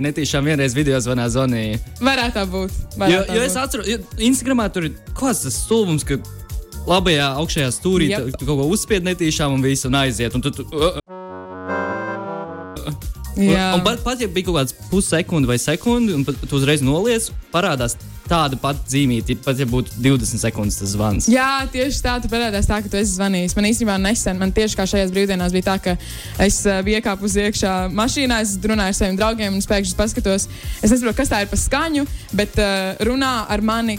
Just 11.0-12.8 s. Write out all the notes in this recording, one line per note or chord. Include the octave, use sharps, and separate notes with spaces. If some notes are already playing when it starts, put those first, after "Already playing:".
F#3
F#2
F#2
G3 C5
A2
G3
E3
F#2